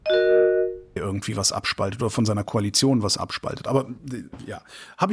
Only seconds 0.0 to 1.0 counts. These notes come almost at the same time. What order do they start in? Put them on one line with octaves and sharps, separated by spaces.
D#5 F#4 A#4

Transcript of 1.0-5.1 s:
irgendwie was abspaltet oder von seiner Koalition was abspaltet. Aber äh, ja, habe